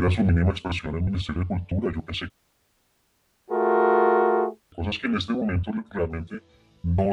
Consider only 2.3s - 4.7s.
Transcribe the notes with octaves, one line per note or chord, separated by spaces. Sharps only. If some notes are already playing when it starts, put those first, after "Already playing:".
A3 F4 F#4 G#4 A#4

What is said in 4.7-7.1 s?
cosas que en este momento realmente no